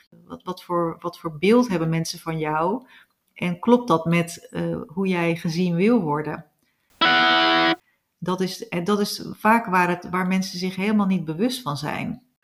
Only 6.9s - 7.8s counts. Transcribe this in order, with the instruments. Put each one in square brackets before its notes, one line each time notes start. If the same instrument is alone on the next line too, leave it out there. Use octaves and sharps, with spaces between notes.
[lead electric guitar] E4 F#5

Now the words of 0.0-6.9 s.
Wat, wat, voor, wat voor beeld hebben mensen van jou? En klopt dat met uh, hoe jij gezien wil worden?